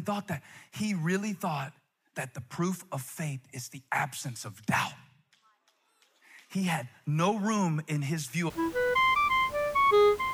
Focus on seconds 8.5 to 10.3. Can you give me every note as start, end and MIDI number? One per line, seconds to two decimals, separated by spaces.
8.57 8.68 64
8.74 8.95 71
8.96 9.16 84
9.16 9.28 86
9.30 9.46 84
9.52 9.70 74
9.76 9.87 85
9.92 10.11 68
10.20 10.32 84